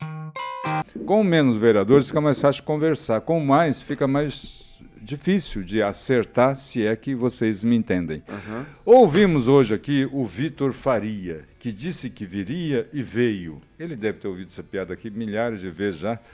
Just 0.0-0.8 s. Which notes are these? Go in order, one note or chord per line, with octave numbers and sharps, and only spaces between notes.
D#3
C5 B5
D#3 G4 C5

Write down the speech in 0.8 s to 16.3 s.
com menos vereadores fica mais fácil conversar, com mais fica mais difícil de acertar, se é que vocês me entendem. Ouvimos hoje aqui o Vitor Faria, que disse que viria e veio. Ele deve ter ouvido essa piada aqui milhares de vezes já.